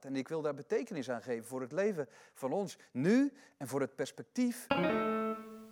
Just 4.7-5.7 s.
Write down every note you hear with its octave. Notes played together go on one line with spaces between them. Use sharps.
C#4
F3
D#4
A3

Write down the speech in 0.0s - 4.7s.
En ik wil daar betekenis aan geven voor het leven van ons nu en voor het perspectief